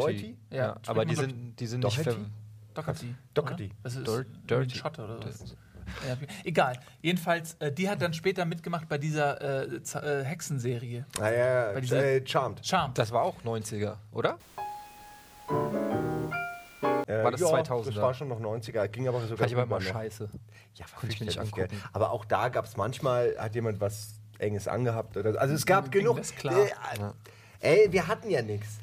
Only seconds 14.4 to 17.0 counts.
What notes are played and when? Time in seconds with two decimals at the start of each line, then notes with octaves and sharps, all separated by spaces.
14.58 G#5
15.48 A#1 B2 D3 A3 B5
15.71 G#3 A3 C#4 D4 E4
15.90 D#1 B2 D#3 G5
16.31 F5 F6 D7
16.82 C3 D4 G#4 A#4 G#5 C#6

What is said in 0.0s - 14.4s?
Doherty? Ja, Ja, aber die sind, die sind nicht Doherty? ver Doherty. Doherty. oder? Das ist Dirty. ein Schotte oder was? Ja, egal. Jedenfalls, äh, die hat dann später mitgemacht bei dieser äh, äh, Hexenserie. Ah, ja, Bei ja, dieser- äh, Charmed. Charmed. Das war auch 90er, oder?